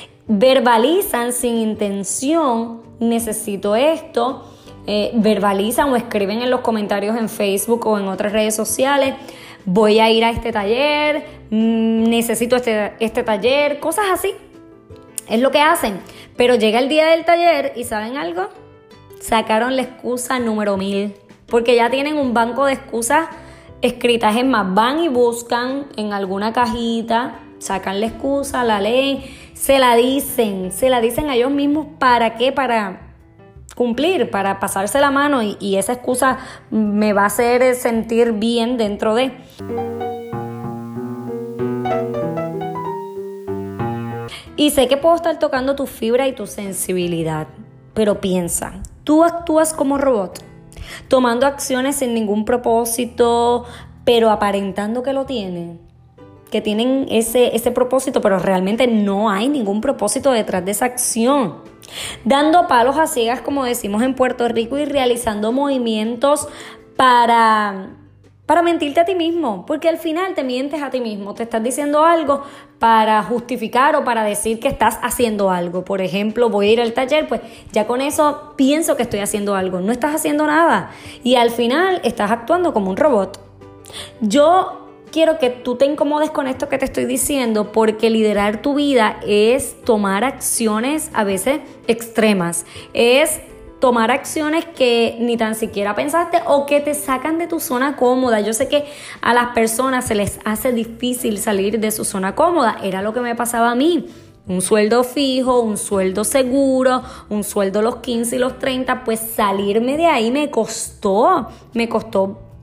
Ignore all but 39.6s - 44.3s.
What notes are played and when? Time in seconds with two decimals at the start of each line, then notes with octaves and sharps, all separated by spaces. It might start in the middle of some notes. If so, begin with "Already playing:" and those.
Already playing: G2
39.69 A#3
39.77 G5
40.00 A#3 F#5
40.33 A#2
40.64 A#2
40.96 B2
41.28 A#3
41.59 B2
41.85 F#5
41.90 A#3 E5
42.14 D5
42.22 E3
42.37 E5
42.53 G3
42.61 F#5
42.75 B5
42.85 G3 A#5
43.16 G3
43.48 G2
43.79 A#2
44.11 A#3